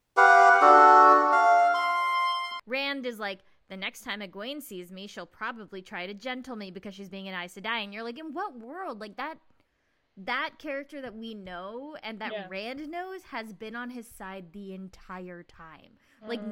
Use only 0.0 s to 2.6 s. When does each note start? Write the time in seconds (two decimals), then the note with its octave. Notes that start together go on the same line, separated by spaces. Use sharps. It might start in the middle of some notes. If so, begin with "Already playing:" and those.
0.17 G4 B4 F5 F#5
0.62 D4 F#4 A4
1.32 F5
1.74 C6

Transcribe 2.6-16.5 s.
rand is like the next time egwene sees me she'll probably try to gentle me because she's being an Aes Sedai and you're like in what world? Like that that character that we know and that Yeah. Rand knows has been on his side the entire time. Like mm.